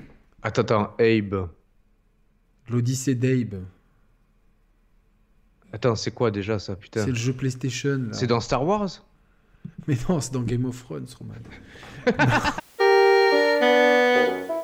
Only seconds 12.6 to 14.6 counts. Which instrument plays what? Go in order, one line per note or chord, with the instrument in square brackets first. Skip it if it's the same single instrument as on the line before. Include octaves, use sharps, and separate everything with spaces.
[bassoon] G4 [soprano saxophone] A#4
[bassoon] D4
[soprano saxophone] B3
[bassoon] D#2
F#2
E4